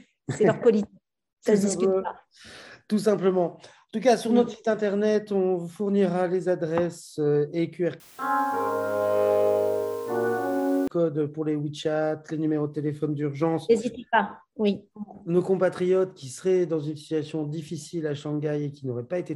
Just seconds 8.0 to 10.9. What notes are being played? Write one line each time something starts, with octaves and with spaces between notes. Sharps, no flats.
C4 C#4
G#2 A#4 C5
A#2 D4 F#4
C#4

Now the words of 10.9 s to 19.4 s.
codes pour les WeChat, les numéros de téléphone d'urgence. N'hésitez pas, oui. Nos compatriotes qui seraient dans une situation difficile à Shanghai et qui n'auraient pas été